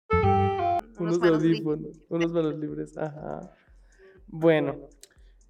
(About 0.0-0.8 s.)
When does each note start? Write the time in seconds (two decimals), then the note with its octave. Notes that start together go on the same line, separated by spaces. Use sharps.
0.11 F2 A4
0.23 G2 G4
0.60 F4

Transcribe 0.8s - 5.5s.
unos Unos manos libres. unos manos libres. Ajá. Bueno.